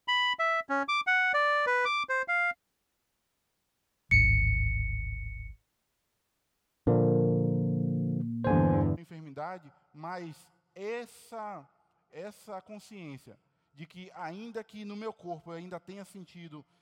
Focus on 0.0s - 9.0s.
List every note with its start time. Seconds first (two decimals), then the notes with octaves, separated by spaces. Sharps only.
0.08 B5
0.39 E5
0.69 C#4
0.88 D6
1.07 F#5
1.34 D5
1.66 B4
1.85 D6
2.09 C5
2.28 F5
4.11 D1 G#1 C#7
6.87 A#2 D3 F3 A#3
8.44 E2 G2 D3 C5 G#5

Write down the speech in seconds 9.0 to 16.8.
ou enfermidade, mas essa, essa consciência de que, ainda que no meu corpo eu ainda tenha sentido,